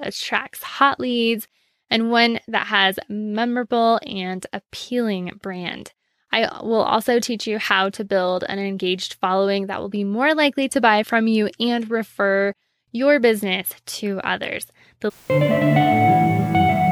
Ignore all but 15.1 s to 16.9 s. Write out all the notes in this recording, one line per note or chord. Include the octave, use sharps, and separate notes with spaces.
D3 C5
D5
A3 D4 E5
D3 E5
A3 D4 F#5
A2
E3 G3
A2
E3 G3
F#2 F#5
E3 G3 E5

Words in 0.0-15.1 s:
attracts hot leads and one that has memorable and appealing brand. I will also teach you how to build an engaged following that will be more likely to buy from you and refer your business to others. The